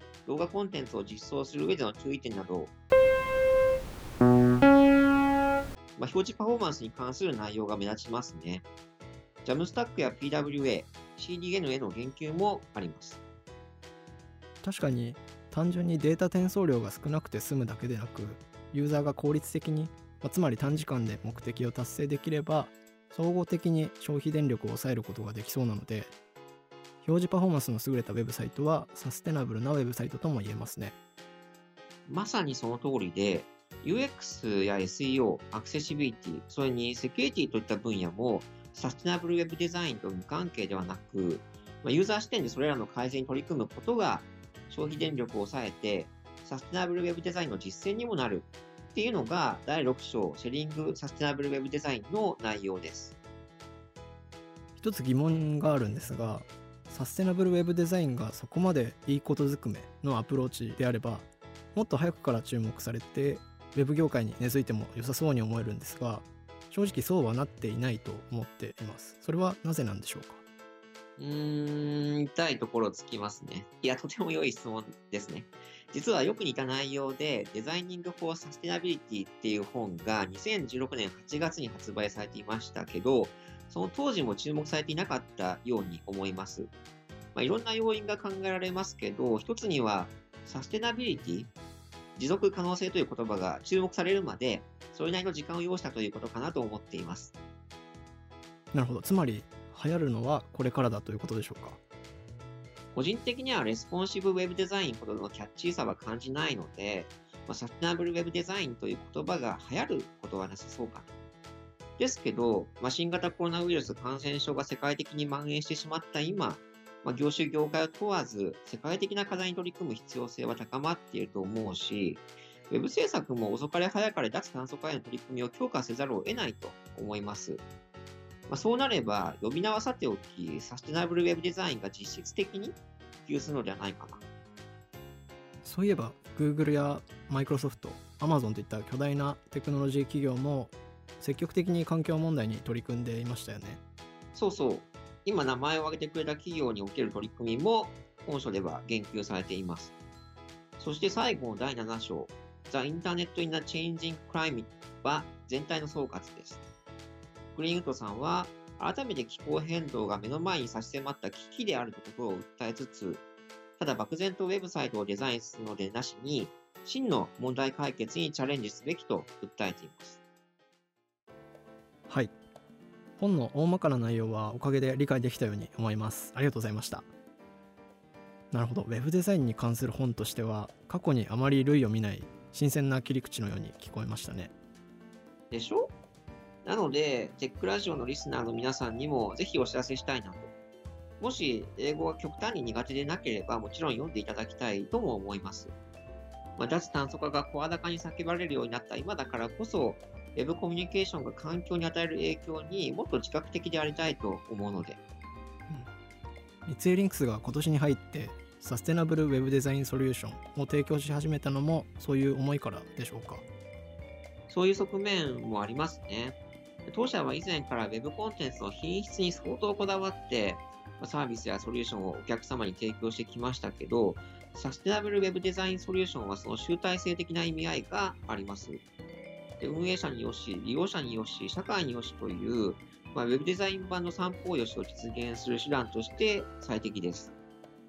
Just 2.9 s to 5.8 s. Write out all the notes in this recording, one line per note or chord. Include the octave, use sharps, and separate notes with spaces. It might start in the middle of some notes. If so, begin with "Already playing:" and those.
C5
B2
C#4